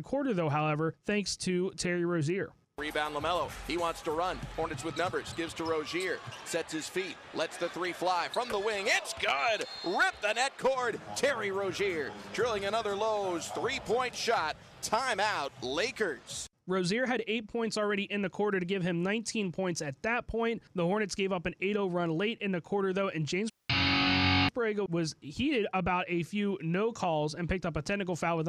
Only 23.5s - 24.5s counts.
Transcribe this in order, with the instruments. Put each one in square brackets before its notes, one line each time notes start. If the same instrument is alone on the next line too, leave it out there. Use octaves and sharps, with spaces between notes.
[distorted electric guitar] C#3 F#3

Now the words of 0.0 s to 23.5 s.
quarter though, however, thanks to Terry Rozier. Rebound LaMelo. He wants to run. Hornets with numbers. Gives to Rozier. Sets his feet. Lets the three fly from the wing. It's good. Rip the net cord. Terry Rozier drilling another Lowe's three point shot. Timeout, Lakers. Rozier had eight points already in the quarter to give him 19 points at that point. The Hornets gave up an 8 0 run late in the quarter, though, and James